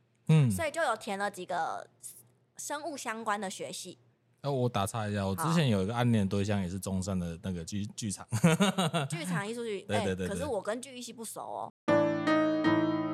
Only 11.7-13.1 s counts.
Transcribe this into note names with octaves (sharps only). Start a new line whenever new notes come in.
A2 E3 D4
D#4
A2 E3 D#4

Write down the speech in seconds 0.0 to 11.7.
嗯，所以就有填了几个生物相关的学系。哎，我打岔一下，我之前有一个暗恋对象也是中山的那个剧剧场，剧场艺术剧。对对对。可是我跟剧艺系不熟哦。